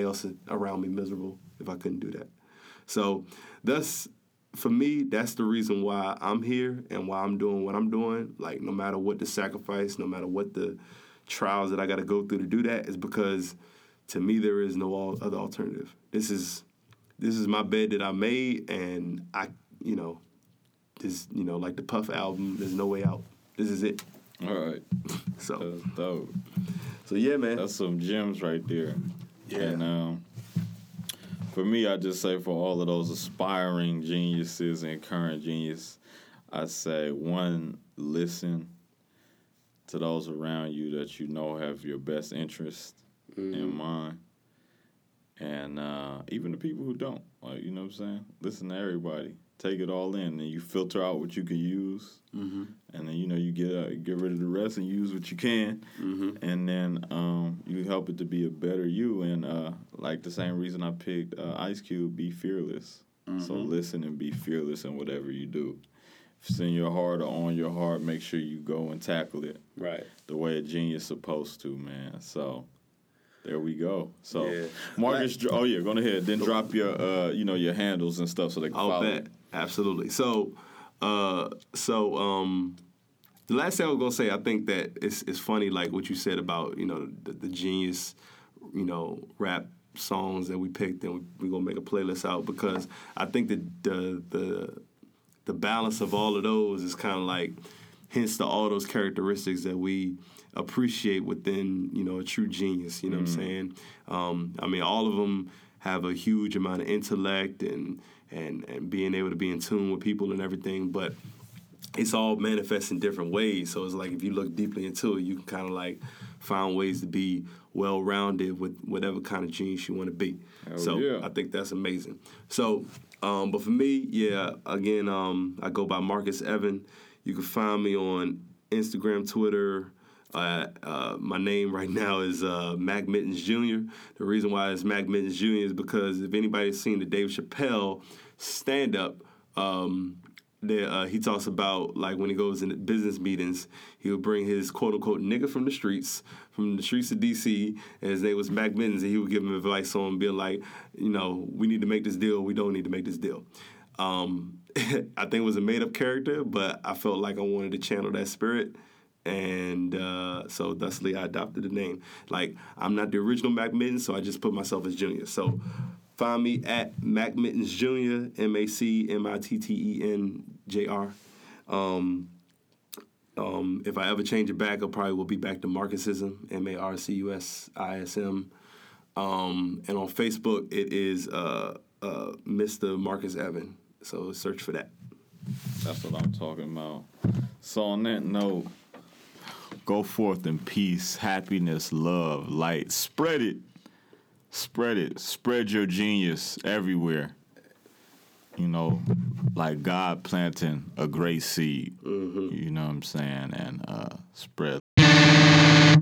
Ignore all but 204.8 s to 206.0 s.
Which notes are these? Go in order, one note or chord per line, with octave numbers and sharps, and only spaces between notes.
D#3 D4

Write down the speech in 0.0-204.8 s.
else around me miserable if I couldn't do that. So, thus, for me, that's the reason why I'm here and why I'm doing what I'm doing. Like, no matter what the sacrifice, no matter what the trials that I got to go through to do that, is because to me there is no other alternative. This is this is my bed that I made, and I, you know, this, you know, like the Puff album. There's no way out. This is it. All right. So, That's dope. so yeah, man. That's some gems right there. Yeah. And um, for me, I just say for all of those aspiring geniuses and current genius, I say one, listen to those around you that you know have your best interest in mind. And uh, even the people who don't, like you know what I'm saying, listen to everybody. Take it all in, and you filter out what you can use, Mm-hmm. and then you know you get uh, get rid of the rest and use what you can Mm-hmm. and then um, you help it to be a better you. And uh, like the same reason I picked uh, Ice Cube, be fearless. So Mm-hmm. listen and be fearless in whatever you do. If it's in your heart or on your heart, make sure you go and tackle it Right. the way a genius supposed to, man. So there we go. So Yeah. Marcus, oh yeah, go ahead. Then drop your uh, you know your handles and stuff so they can I'll follow. bet. Absolutely. So, uh, so um, the last thing I was gonna say, I think that it's it's funny, like what you said about you know the, the genius, you know, rap songs that we picked, and we, we're gonna make a playlist out because I think that the the the balance of all of those is kind of like hence to all those characteristics that we appreciate within you know a true genius you know what i'm saying um, i mean all of them have a huge amount of intellect and and and being able to be in tune with people and everything but it's all manifests in different ways. So it's like if you look deeply into it, you can kind of like find ways to be well rounded with whatever kind of genius you want to be. Hell so yeah. I think that's amazing. So, um, but for me, yeah, again, um, I go by Marcus Evan. You can find me on Instagram, Twitter. Uh, my name right now is uh, Mac Mittens Jr. The reason why it's Mac Mittens Jr. is because if anybody's seen the Dave Chappelle stand up, um, uh, he talks about like when he goes into business meetings, he would bring his quote unquote nigga from the streets, from the streets of DC, and his name was Mac Mittens, and he would give him advice on being like, you know, we need to make this deal, we don't need to make this deal. Um, I think it was a made up character, but I felt like I wanted to channel that spirit. And uh, so, thusly, I adopted the name. Like, I'm not the original Mac Mittens, so I just put myself as Junior. So, Find me at Mac Mittens Jr. M A C M I T T E N J R. Um, um, if I ever change it back, I probably will be back to Marcusism M A R C U S I S M. Um, and on Facebook, it is uh, uh, Mr. Marcus Evan. So search for that. That's what I'm talking about. So on that note, go forth in peace, happiness, love, light. Spread it. Spread it. Spread your genius everywhere. You know, like God planting a great seed. You know what I'm saying? And uh, spread